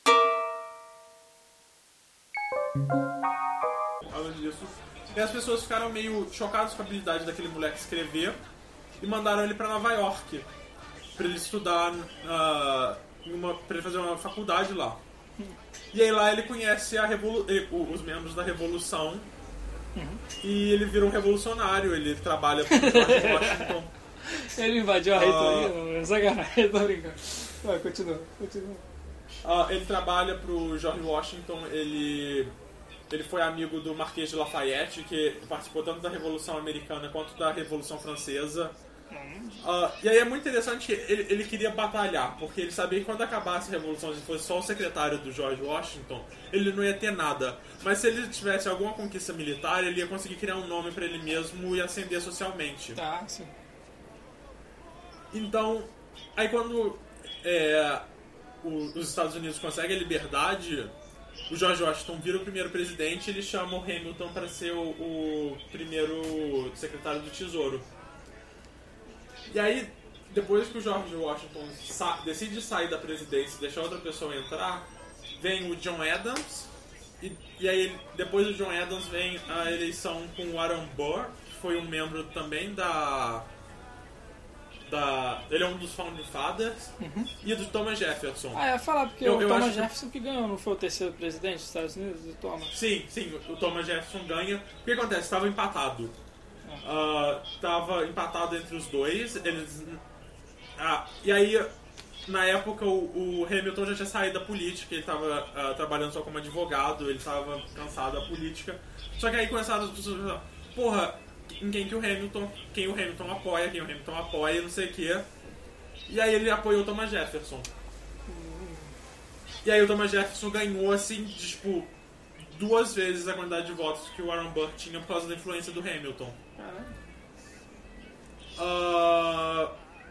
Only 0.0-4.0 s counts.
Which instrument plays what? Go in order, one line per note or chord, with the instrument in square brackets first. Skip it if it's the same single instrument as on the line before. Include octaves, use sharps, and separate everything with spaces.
[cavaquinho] A#4 E5 D6
[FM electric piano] G#5 C#7
C5 D5
C#3
C#4 C5 F5
F#5 G5 A#5 C#6 D#6
B4 D#5 G#5 C6 D6